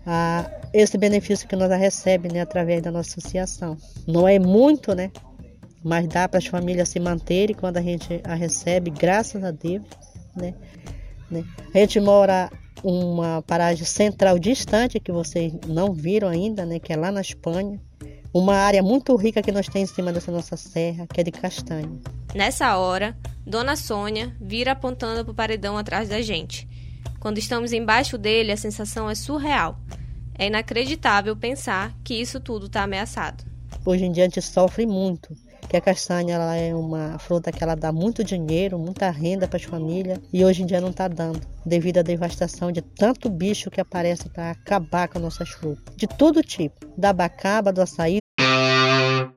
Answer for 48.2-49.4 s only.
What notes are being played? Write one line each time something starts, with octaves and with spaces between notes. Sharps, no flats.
C3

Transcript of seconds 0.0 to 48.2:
esse benefício que nós recebemos né, através da nossa associação. Não é muito, né? Mas dá para as famílias se manterem quando a gente a recebe, graças a Deus, né? Né? A gente mora uma paragem central distante que vocês não viram ainda, né, que é lá na Espanha. Uma área muito rica que nós temos em cima dessa nossa serra, que é de castanha. Nessa hora, Dona Sônia vira apontando para o paredão atrás da gente. Quando estamos embaixo dele, a sensação é surreal. É inacreditável pensar que isso tudo está ameaçado. Hoje em dia a gente sofre muito que a castanha ela é uma fruta que ela dá muito dinheiro, muita renda para as famílias e hoje em dia não está dando, devido à devastação de tanto bicho que aparece para acabar com as nossas frutas, de todo tipo, da abacaba, do açaí,